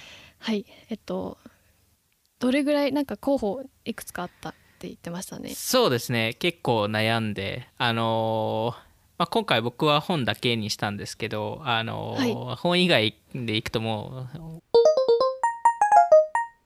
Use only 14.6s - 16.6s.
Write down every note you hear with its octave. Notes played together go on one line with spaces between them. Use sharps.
A#4
D#5
C5
A#4
C5
A#5
A#5
G#5
G#5
F5
D#5
A#5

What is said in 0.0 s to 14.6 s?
はい。えっとどれぐらいなんか候補いくつかあったって言ってましたね。そうですね。結構悩んであのーまあ、今回僕は本だけにしたんですけど、あのー本以外でいくとも